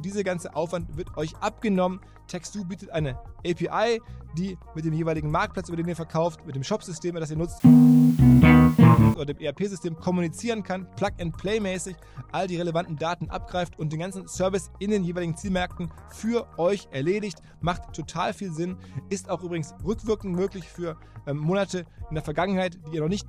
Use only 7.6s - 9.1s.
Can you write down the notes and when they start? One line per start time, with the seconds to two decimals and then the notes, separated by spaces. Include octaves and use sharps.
7.64 D#3 B3 C4
8.19 C2 B3
8.42 D#2 D#3 A3 B3
8.78 A#2 E3 A#3
8.97 D2 A2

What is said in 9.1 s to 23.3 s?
oder dem ERP-System kommunizieren kann, Plug-and-Play-mäßig all die relevanten Daten abgreift und den ganzen Service in den jeweiligen Zielmärkten für euch erledigt. Macht total viel Sinn. Ist auch übrigens rückwirkend möglich für ähm, Monate in der Vergangenheit, die ihr noch nicht